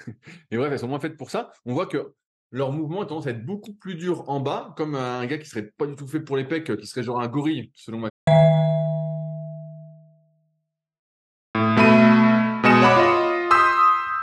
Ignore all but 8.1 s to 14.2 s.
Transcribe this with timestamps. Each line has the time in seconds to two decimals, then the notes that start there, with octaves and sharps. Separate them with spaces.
8.27 D#3 E5
11.55 A2
11.76 B2 A3 E5 B5 D#7
12.64 B2 G#3 D#5 G#5 C#7 E7
12.82 C#5 F#5 B5 D6
12.96 F4 D#5
13.51 C6 D#6 E6 G6 B6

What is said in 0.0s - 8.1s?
et bref, elles sont moins faites pour ça. On voit que leur mouvement a tendance à être beaucoup plus dur en bas, comme un gars qui serait pas du tout fait pour les pecs, qui serait genre un gorille, selon ma